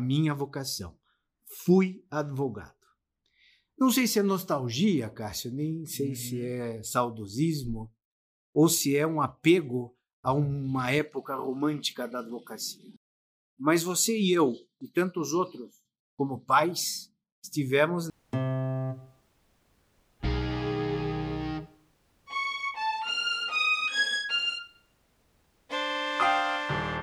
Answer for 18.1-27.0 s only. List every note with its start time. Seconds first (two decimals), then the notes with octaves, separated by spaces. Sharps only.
18.33 C3
20.23 B1 D#3 G#4 F5
22.31 C#6
22.77 A5
23.07 F6
23.53 D#6
23.93 G#6
24.30 F6
25.70 D4 C5
26.20 F5 G5 D#6
26.69 D#1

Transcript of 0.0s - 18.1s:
minha vocação. Fui advogado. Não sei se é nostalgia, Cássio, nem sei uhum. se é saudosismo ou se é um apego a uma época romântica da advocacia. Mas você e eu, e tantos outros, como pais, estivemos